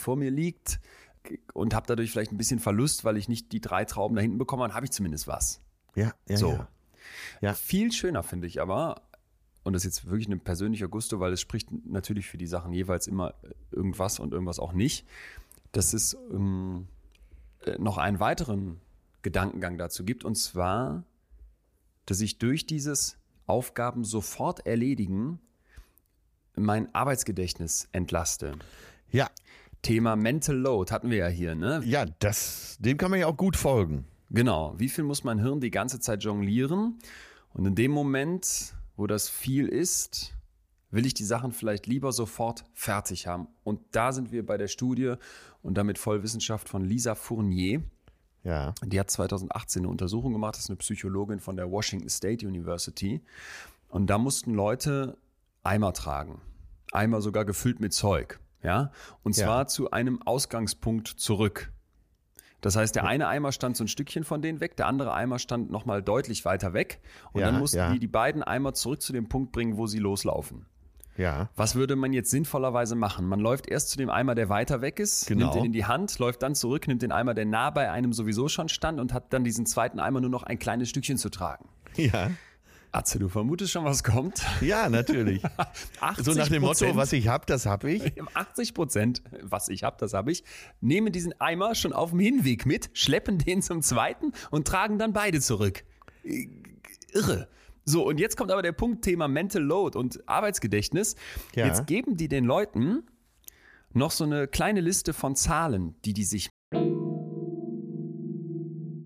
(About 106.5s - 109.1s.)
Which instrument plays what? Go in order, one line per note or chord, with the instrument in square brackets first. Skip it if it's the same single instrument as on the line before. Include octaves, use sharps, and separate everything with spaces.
[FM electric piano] D#3 F3 G#3 A#3 E4 F4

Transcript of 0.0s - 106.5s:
vor mir liegt und habe dadurch vielleicht ein bisschen Verlust, weil ich nicht die drei Trauben da hinten bekomme, dann habe ich zumindest was. Ja, ja. So. Ja. Viel schöner finde ich aber, und das ist jetzt wirklich ein persönlicher Gusto, weil es spricht natürlich für die Sachen jeweils immer irgendwas und irgendwas auch nicht, dass es ähm, äh, noch einen weiteren Gedankengang dazu gibt, und zwar, dass ich durch dieses Aufgaben sofort erledigen mein Arbeitsgedächtnis entlaste. ja. Thema Mental Load hatten wir ja hier, ne? Ja, das, dem kann man ja auch gut folgen. Genau. Wie viel muss mein Hirn die ganze Zeit jonglieren? Und in dem Moment, wo das viel ist, will ich die Sachen vielleicht lieber sofort fertig haben. Und da sind wir bei der Studie und damit Vollwissenschaft von Lisa Fournier. Ja. Die hat 2018 eine Untersuchung gemacht, das ist eine Psychologin von der Washington State University. Und da mussten Leute Eimer tragen. Eimer sogar gefüllt mit Zeug. Ja. Und Ja. zwar zu einem Ausgangspunkt zurück. Das heißt, der eine Eimer stand so ein Stückchen von denen weg, der andere Eimer stand nochmal deutlich weiter weg. Und Ja, dann mussten ja. die die beiden Eimer zurück zu dem Punkt bringen, wo sie loslaufen. Ja. Was würde man jetzt sinnvollerweise machen? Man läuft erst zu dem Eimer, der weiter weg ist, Genau. nimmt den in die Hand, läuft dann zurück, nimmt den Eimer, der nah bei einem sowieso schon stand und hat dann diesen zweiten Eimer nur noch ein kleines Stückchen zu tragen. Ja. Atze, du vermutest schon, was kommt. Ja, natürlich. 80 so nach dem Motto, was ich hab, das hab ich. 80 Prozent, was ich habe, das habe ich, nehmen diesen Eimer schon auf dem Hinweg mit, schleppen den zum zweiten und tragen dann beide zurück. Irre. So, und jetzt kommt aber der Punkt Thema Mental Load und Arbeitsgedächtnis. Ja. Jetzt geben die den Leuten noch so eine kleine Liste von Zahlen, die die sich